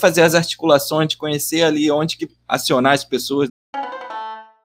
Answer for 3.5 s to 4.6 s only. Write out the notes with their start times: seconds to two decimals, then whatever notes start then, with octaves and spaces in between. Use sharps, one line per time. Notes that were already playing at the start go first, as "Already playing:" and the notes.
3.74 C#4
3.83 B3
3.92 C5
4.01 B3
4.10 A3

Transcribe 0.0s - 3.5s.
fazer as articulações, de conhecer ali onde que acionar as pessoas,